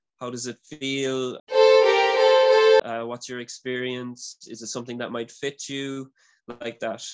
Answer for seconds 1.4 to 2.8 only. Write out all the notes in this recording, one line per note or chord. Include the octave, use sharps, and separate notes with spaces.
A4 C5
G4 A#4
A4 C5
A4 C5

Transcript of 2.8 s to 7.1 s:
Uh, what's your experience? Is it something that might fit you? Like that.